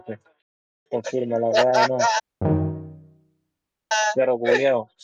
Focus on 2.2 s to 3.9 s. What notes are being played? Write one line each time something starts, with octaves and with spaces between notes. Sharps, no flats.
F#2 D#3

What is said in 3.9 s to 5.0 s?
Perro culiao.